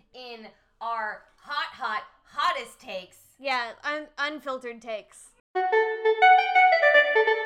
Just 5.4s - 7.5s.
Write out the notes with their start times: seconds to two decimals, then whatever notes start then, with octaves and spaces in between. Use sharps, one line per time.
5.55 F#4
5.72 A4
6.05 A4
6.22 F#5
6.38 G5
6.55 F#5
6.72 E5
6.83 D5
6.94 D5
7.15 A4
7.27 A4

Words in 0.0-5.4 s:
in our hot, hot, hottest takes, Yeah, un- unfiltered takes.